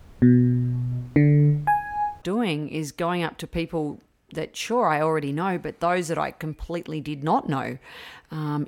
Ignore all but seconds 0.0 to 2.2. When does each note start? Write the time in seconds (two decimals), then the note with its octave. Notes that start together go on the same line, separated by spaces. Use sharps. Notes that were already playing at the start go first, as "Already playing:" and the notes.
0.22 B2
1.16 D3
1.67 G#5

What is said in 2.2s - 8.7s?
doing is going up to people that, sure, I already know, but those that I completely did not know. Um,